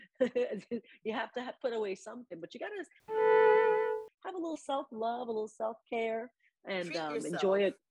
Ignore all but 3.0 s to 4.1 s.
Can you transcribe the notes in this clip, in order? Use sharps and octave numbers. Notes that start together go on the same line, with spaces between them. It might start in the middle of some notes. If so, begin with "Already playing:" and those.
A4 B4